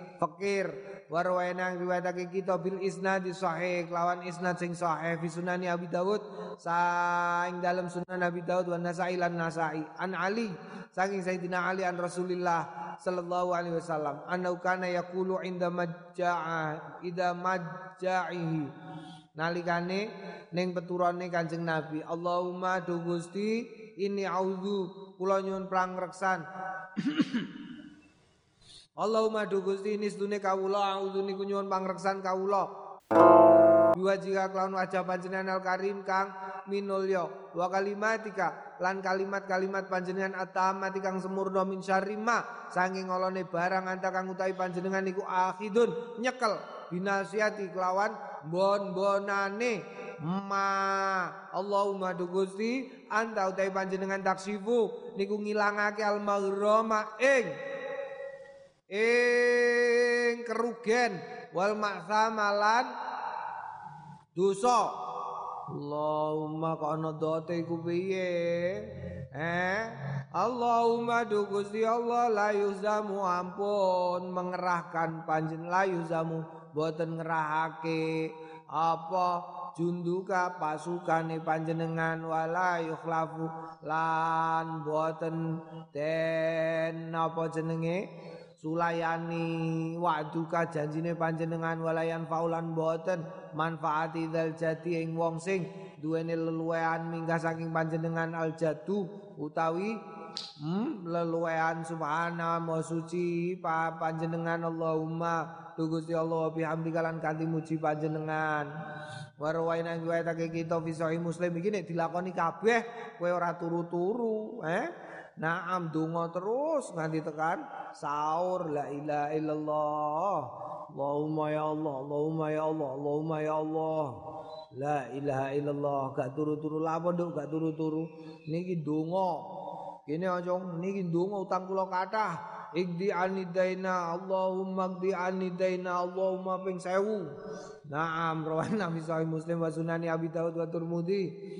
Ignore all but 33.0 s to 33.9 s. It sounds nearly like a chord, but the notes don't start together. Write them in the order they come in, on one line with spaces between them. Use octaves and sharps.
A2 E3 F3